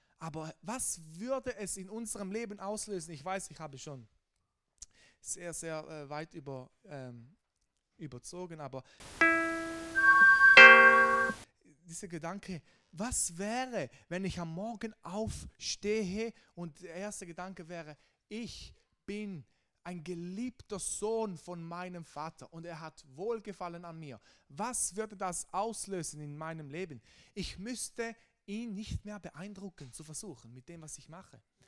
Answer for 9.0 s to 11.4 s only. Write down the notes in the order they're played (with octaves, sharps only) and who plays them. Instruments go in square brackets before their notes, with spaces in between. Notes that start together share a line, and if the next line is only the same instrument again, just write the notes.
[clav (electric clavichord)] E4
[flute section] C#6 G6
[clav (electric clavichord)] A#3 G4 C5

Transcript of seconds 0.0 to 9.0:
Aber was würde es in unserem Leben auslösen? Ich weiß, ich habe schon sehr, sehr äh, weit über ähm, überzogen, aber